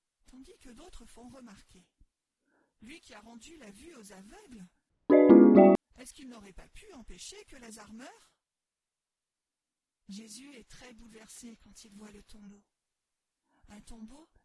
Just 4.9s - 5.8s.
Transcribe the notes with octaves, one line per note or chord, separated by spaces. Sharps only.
D4 F#4 B4 D5 D#5
G#3 B3 C#4 E4 F4 G#4
G3 E4 F#4 D5 E5 G5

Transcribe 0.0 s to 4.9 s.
tandis que d'autres font remarquer. Lui qui a rendu la vue aux aveugles,